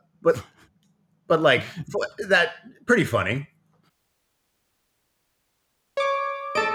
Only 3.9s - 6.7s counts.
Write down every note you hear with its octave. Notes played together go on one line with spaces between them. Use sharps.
C#5 D6
A4 D#5 A5 D7